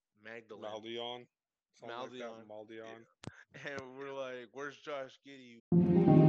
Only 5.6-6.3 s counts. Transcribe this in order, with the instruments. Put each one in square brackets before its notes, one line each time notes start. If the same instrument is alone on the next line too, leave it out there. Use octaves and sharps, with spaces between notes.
[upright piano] F3 [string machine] G#3 C4 D#4
[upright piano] F3
G3
D#3